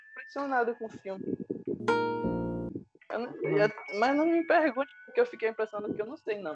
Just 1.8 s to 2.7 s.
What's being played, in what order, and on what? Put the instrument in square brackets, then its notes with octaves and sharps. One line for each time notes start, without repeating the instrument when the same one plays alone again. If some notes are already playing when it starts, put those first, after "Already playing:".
Already playing: [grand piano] A#2 G#3
[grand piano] D#4 [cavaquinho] A#4
[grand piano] A#1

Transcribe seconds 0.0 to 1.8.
impressionado com o filme.